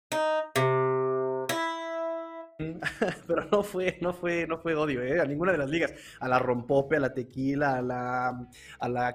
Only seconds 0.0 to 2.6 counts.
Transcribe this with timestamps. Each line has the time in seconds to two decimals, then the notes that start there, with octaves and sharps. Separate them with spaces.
0.12 D#4
0.56 C3
1.49 E4